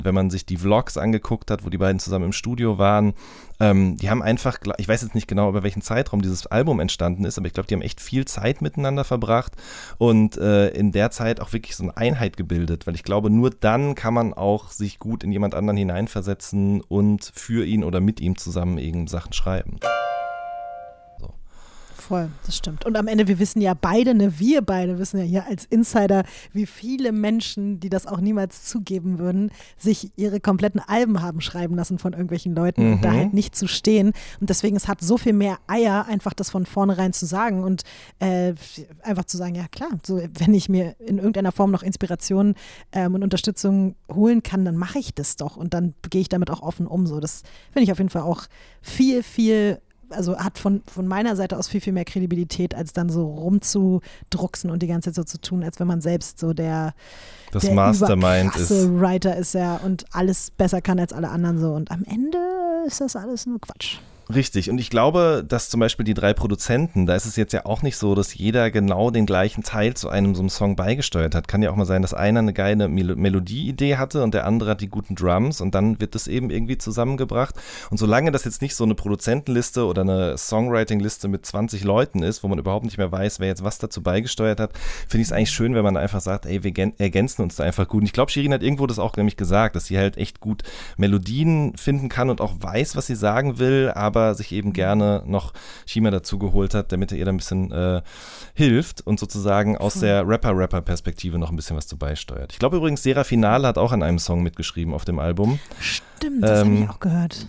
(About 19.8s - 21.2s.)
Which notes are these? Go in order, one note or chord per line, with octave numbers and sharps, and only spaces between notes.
C5 D5 F5